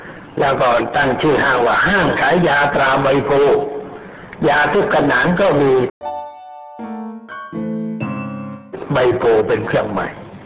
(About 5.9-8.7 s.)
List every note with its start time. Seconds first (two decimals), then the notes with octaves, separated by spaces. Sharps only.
6.01 D5 F#5 A5
6.79 A3 A#3
7.29 C#6 F#6 G6
7.52 E3 A3 C5
8.00 G#2 C#3 C4 E7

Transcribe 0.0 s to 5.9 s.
แล้วก็ตั้งชื่อห้างว่าห้างขายยาตราใบโพยาทุกขนานก็มี